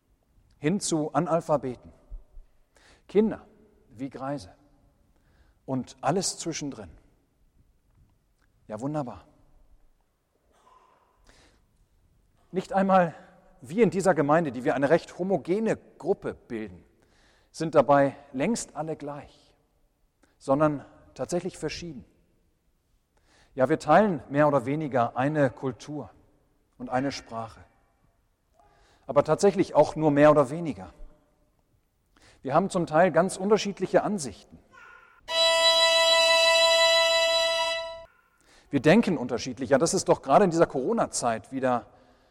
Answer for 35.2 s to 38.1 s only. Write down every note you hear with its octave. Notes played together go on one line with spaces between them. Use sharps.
E5 B5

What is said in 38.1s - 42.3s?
Wir denken unterschiedlich. Ja, das ist doch gerade in dieser Corona-Zeit wieder